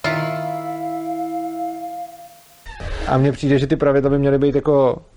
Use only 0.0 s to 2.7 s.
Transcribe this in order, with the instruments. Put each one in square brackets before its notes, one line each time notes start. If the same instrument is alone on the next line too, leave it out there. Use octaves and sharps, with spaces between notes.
[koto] D#3 F4 [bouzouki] E4 [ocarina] F5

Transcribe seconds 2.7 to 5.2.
A mně přijde, že ty pravidla by měly být jako